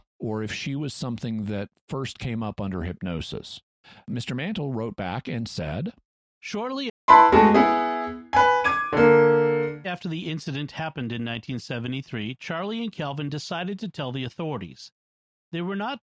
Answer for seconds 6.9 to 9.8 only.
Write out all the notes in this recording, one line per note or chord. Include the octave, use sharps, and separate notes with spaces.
E4 B4 A5 B5 C6
G#3 A3 B3 F#4 A5
B3 E4 G#4
B4 G#5
D6 G#6 D#7
D3 A#3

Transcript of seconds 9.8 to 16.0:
after the incident happened in 1973, Charlie and Calvin decided to tell the authorities. They were not